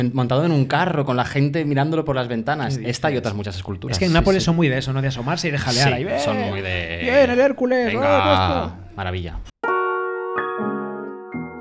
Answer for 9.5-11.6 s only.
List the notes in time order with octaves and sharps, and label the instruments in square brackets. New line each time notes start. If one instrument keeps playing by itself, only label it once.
[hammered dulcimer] F#4 A#4 [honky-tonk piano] A5
[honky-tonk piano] D#6 G#6
C#3 G#3 A3
E2 C7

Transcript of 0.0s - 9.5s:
montado en un carro, con la gente mirándolo por las ventanas. ¿Qué Esta y otras muchas esculturas. es que en Nápoles sí. son muy de eso, ¿no? De asomarse y de jalear Sí, ahí. Son muy de... ¡Bien, el Hércules! Venga, ¡oh, maravilla.